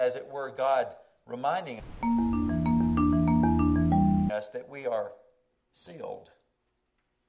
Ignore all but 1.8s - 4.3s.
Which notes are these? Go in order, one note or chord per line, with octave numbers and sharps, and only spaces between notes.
A#3
E2
D4
E3
A#3
E2
D4
E3
A#3
E2
D4
E3
G3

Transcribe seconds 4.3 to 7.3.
us that we are sealed.